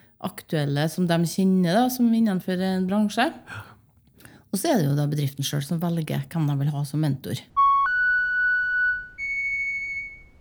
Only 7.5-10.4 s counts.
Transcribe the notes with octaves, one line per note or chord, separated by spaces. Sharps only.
C#6
F#6
C#7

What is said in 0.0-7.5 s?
aktuelle som de kjenner, da, som innenfor en bransje. Og så er det jo da bedriften sjøl som velger hvem de vil ha som mentor.